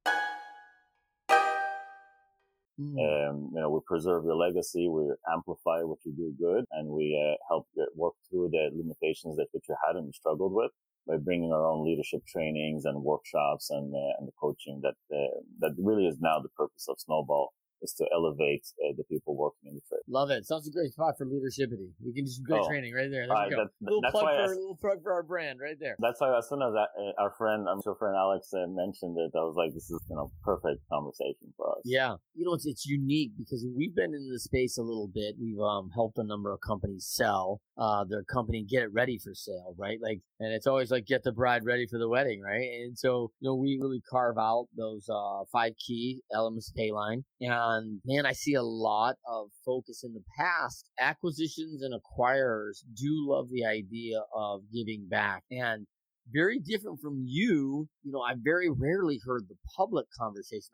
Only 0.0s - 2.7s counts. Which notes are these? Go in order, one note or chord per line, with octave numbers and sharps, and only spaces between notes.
F#5 G#5
G4 D#5 G5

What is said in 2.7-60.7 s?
Mm. Um, you know, we preserve your legacy, we amplify what you do good, and we uh, help work through the limitations that, that you had and you struggled with by bringing our own leadership trainings and workshops and, uh, and the coaching that, uh, that really is now the purpose of Snowball is to elevate uh, the people working in the trade. Love it. Sounds a great spot for leadershipity. We can do some great oh, training right there. There right, go. That, little plug for I, little plug for our brand right there. That's why as soon as that, uh, our friend, I'm sure friend Alex uh, mentioned it, I was like, this is you know perfect conversation for us. Yeah, you know it's it's unique because we've been in the space a little bit. We've um, helped a number of companies sell uh, their company get it ready for sale, right? Like, and it's always like get the bride ready for the wedding, right? And so, you know, we really carve out those uh, five key elements of Payline. And man, I see a lot of focus in the past. Acquisitions and acquirers do love the idea of giving back. And very different from you. You know, I very rarely heard the public conversation.